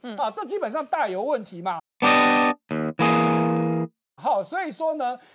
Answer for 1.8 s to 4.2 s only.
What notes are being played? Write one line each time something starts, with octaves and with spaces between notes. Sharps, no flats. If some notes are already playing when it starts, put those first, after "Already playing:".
B3 D4 G4 D5 D#5
D#2
E3 A#3 G#4